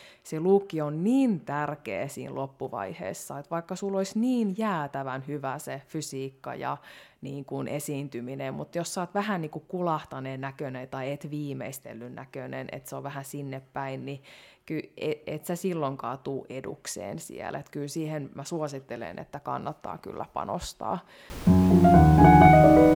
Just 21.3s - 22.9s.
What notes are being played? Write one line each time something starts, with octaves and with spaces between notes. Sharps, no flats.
F#2
F3
F5
D#2 F#5
D3 F3 F#5 G#5
G#5
D#2 F#5
D#5
D#3 D5
B4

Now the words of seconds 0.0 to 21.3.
Se luukki on niin tärkeä siinä loppuvaiheessa, että vaikka sulla olisi niin jäätävän hyvä se fysiikka ja niin kuin esiintyminen, mutta jos sä oot vähän niin kuin kulahtaneen näköinen tai et viimeistellyn näköinen, että se on vähän sinne päin, niin kyllä et, et sä silloinkaan tuu edukseen siellä. Et kyllä siihen mä suosittelen, että kannattaa kyllä panostaa.